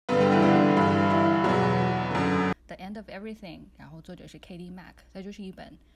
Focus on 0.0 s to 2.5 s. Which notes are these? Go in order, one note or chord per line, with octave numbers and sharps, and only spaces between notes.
G2 D3 B3 B4
G3 G4
E3 E4
D3 D4
G2 E3
E3 E4
E2 B2 F#3 F#4
F#2 D3